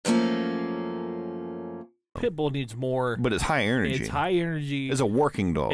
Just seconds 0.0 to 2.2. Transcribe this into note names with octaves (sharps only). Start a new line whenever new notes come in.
F#2 F3 A3 A#3 C#4